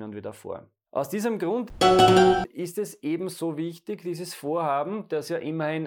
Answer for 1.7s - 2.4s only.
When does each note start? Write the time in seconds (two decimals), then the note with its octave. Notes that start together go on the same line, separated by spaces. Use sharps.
1.81 F#3 E5 F#5
1.99 E5 F#5
2.08 F#3
2.16 F5 G5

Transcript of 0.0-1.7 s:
und wieder vor. Aus diesem Grund